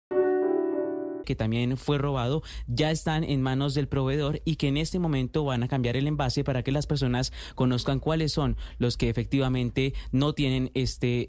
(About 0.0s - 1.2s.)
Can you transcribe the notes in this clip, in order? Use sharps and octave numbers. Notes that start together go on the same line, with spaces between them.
D4 F#4
E4 G4
D4 F#4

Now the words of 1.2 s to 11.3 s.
que también fue robado ya están en manos del proveedor y que en este momento van a cambiar el envase para que las personas conozcan cuáles son los que efectivamente no tienen este,